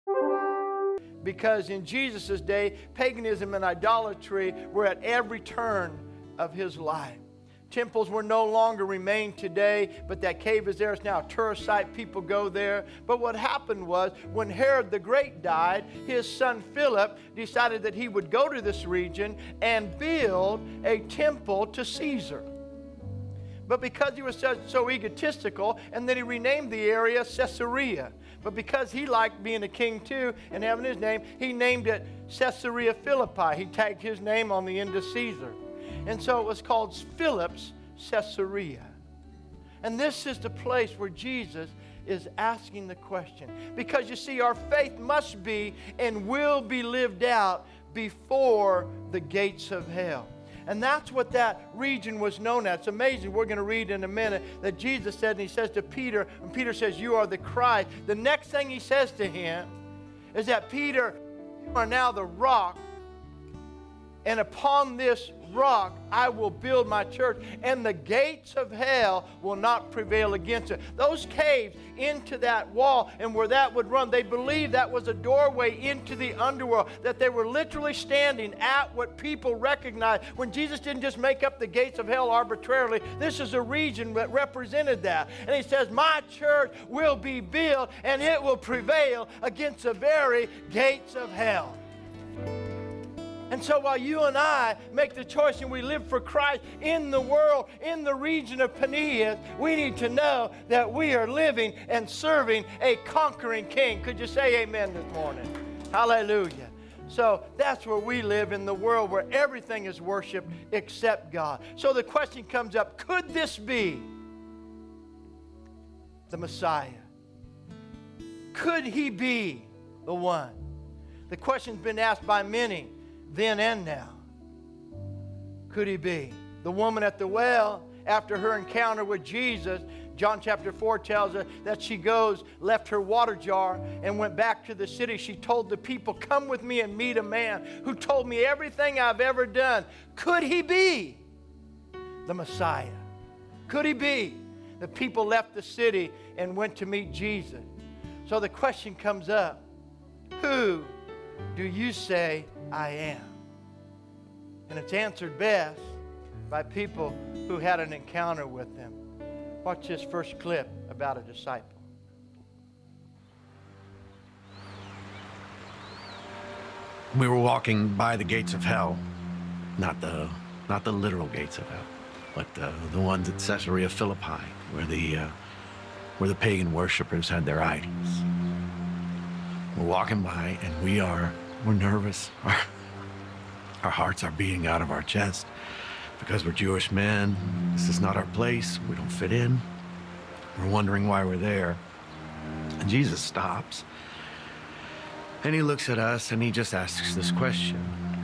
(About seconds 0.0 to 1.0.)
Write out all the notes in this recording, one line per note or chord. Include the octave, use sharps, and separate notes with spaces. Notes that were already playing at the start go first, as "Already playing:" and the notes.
G4
C5
D4
G4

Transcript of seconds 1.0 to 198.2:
because in Jesus' day, paganism and idolatry were at every turn of his life. Temples were no longer remain today, but that cave is there. It's now a tourist site. People go there. But what happened was when Herod the Great died, his son Philip decided that he would go to this region and build a temple to Caesar. But because he was so, so egotistical, and then he renamed the area Caesarea. But because he liked being a king too and having his name, he named it Caesarea Philippi. He tagged his name on the end of Caesar. And so it was called Philip's Caesarea. And this is the place where Jesus is asking the question. Because you see, our faith must be and will be lived out before the gates of hell. And that's what that region was known as. It's amazing. We're going to read in a minute that Jesus said, and he says to Peter, and Peter says, You are the Christ. The next thing he says to him is that Peter, you are now the rock, and upon this rock I will build my church, and the gates of hell will not prevail against it. Those caves into that wall and where that would run, they believed that was a doorway into the underworld, that they were literally standing at what people recognized. When Jesus didn't just make up the gates of hell arbitrarily, this is a region that represented that. And he says, My church will be built and it will prevail against the very gates of hell. And so while you and I make the choice and we live for Christ in the world, in the region of Peneus, we need to know that we are living and serving a conquering king. Could you say amen this morning? Hallelujah. So that's where we live in the world where everything is worshiped except God. So the question comes up could this be the Messiah? Could he be the one? The question's been asked by many then and now. Could he be? The woman at the well, after her encounter with Jesus, John chapter 4 tells us that she goes, left her water jar, and went back to the city. She told the people, Come with me and meet a man who told me everything I've ever done. Could he be the Messiah? Could he be? The people left the city and went to meet Jesus. So the question comes up Who do you say I am? And it's answered best by people who had an encounter with them. Watch this first clip about a disciple. We were walking by the gates of hell, not the not the literal gates of hell, but uh, the ones at Caesarea Philippi, where the uh, where the pagan worshippers had their idols. We're walking by, and we are we're nervous. Our, our hearts are beating out of our chest because we're Jewish men. This is not our place. We don't fit in. We're wondering why we're there. And Jesus stops and he looks at us and he just asks this question